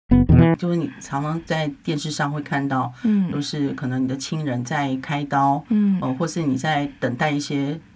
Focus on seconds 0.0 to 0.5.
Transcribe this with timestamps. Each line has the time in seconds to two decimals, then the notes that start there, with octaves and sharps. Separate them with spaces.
0.11 F#1 B3
0.29 E2 B2 D#3
0.39 E3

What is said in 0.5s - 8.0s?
就是你常常在电视上会看到，嗯。就是可能你的亲人在开刀，嗯。呃，或是你在等待一些